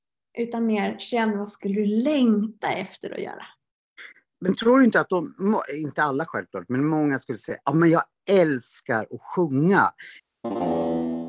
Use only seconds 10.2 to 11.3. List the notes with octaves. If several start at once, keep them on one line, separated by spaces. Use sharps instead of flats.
A#2
G2
A#2
F2
E2